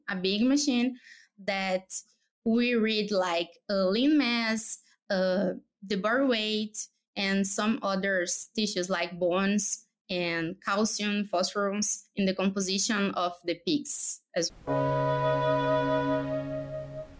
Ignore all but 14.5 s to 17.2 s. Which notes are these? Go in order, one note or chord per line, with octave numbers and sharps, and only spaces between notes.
C#3 C#4 B4 D#5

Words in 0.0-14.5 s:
a big machine that we read like uh, lean mass, uh, the body weight, and some other tissues like bones and calcium, phosphorus in the composition of the pigs as